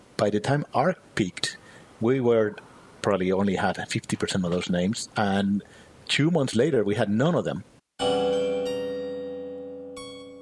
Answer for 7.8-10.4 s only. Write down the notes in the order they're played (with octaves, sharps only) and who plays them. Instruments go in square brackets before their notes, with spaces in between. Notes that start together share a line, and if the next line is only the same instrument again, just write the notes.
[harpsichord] F2 C#3 E3 G3 F#5
G5
A#5
C#6